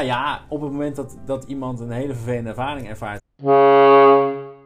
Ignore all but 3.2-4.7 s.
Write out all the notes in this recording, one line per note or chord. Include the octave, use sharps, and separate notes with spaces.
C#3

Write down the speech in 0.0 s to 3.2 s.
ja, op het moment dat, dat iemand een hele vervelende ervaring ervaart